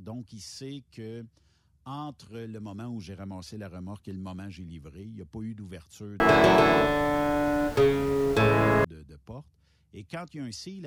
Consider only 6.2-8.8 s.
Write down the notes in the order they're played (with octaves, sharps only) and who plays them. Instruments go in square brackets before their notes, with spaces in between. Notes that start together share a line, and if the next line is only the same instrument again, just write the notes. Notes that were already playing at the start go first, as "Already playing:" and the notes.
Already playing: [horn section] F#2 E3 A3 E4
[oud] D3
F#3
D3
C#3
[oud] A2 [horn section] C#3 E3 G#3